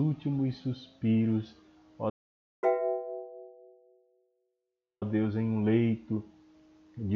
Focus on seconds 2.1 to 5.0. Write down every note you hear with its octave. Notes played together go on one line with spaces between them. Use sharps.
F#4 B4 E5 G5